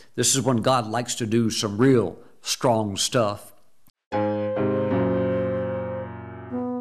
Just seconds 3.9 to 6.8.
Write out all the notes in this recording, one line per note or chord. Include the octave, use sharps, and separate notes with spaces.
G#2 C5 G#5
G#2 C3
F#2 A#2
B3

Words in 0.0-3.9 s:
This is when God likes to do some real strong stuff.